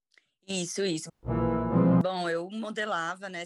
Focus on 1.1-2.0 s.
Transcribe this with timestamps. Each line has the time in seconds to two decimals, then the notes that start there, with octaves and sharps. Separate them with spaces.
1.26 A#1 A#2 E3
1.69 B2 E3 F3 G3 G#3 C4